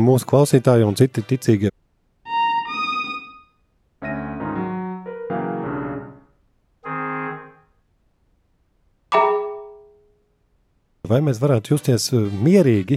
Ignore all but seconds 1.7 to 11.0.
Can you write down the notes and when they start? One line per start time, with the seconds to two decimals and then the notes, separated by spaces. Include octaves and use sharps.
2.27 A#5
2.68 D#6
4.02 D2 C#4 E5 A#6 D#7
4.40 G#2 D#3 C#4 D#4 F4
4.55 F#3
5.06 A#4 B4
5.30 C#3 E3 F#3 A#3 F5 G5
5.63 B1 G2 C#3 F4
6.84 D#3 C4 G#4
9.12 G#4 E5 G5 A#5 B5 D6